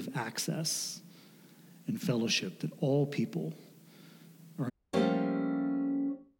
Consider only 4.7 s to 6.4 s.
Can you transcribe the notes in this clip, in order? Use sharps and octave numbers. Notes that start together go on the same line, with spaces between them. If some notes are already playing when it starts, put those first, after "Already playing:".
F3 G3 A3 A#3 C#4 G4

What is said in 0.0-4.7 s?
of access and fellowship, that all people are